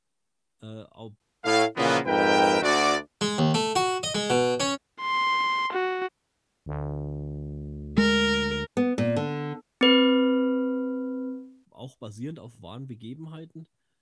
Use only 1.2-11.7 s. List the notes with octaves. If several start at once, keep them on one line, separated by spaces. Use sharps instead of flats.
A2 F5
A#2 C#3 E3 F3 A#3 B3
F2 G#2 A#4 B4 E5 G5
D2 F#4 D5
G#3
D#2
A3
F#4
D#5
G#3
B2
C#4
C6
F#4
D2
G#3 A#4
B3
A#2
D3
C4 B4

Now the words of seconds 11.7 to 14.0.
auch basierend auf wahren Begebenheiten.